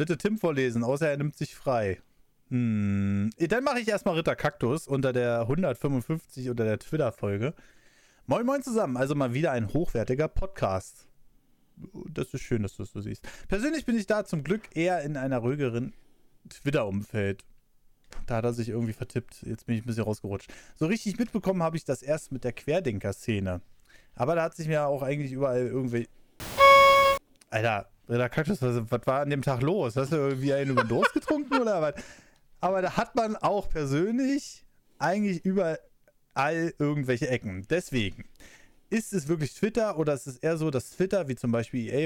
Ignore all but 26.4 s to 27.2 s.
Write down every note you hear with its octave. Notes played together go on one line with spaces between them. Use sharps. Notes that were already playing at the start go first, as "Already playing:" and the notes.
C#5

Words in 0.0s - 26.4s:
Bitte Tim vorlesen, außer er nimmt sich frei. Hm, dann mache ich erstmal Ritter Kaktus unter der 155 unter der Twitter-Folge. Moin Moin zusammen, also mal wieder ein hochwertiger Podcast. Das ist schön, dass du es so siehst. Persönlich bin ich da zum Glück eher in einer ruhigeren Twitter-Umfeld. Da hat er sich irgendwie vertippt. Jetzt bin ich ein bisschen rausgerutscht. So richtig mitbekommen habe ich das erst mit der Querdenker-Szene. Aber da hat sich mir auch eigentlich überall irgendwie.